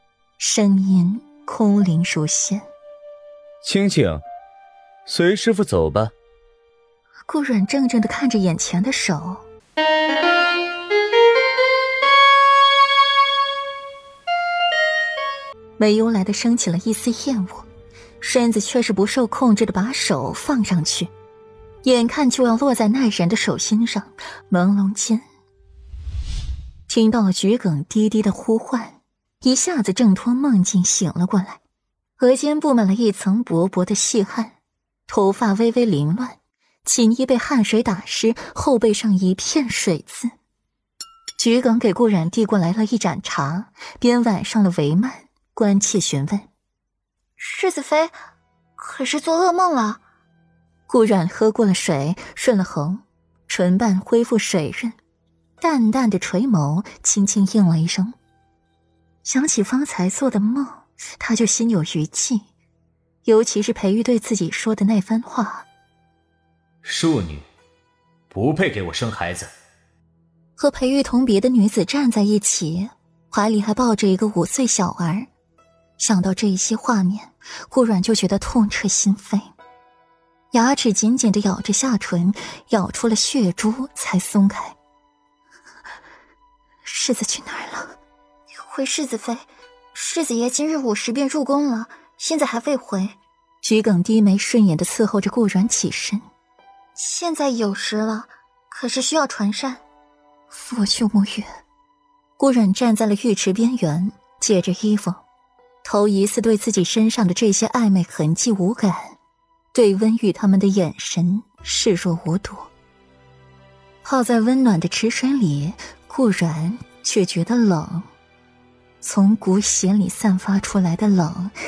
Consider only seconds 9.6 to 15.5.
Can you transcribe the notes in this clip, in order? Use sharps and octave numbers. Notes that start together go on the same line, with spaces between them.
D#4
C#4
D#4
F4
G#4
A#4
C5
C5
C#5
F5
F5
D#5
C#5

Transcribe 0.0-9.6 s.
声音空灵如仙，青青，随师傅走吧。顾阮怔怔的看着眼前的手，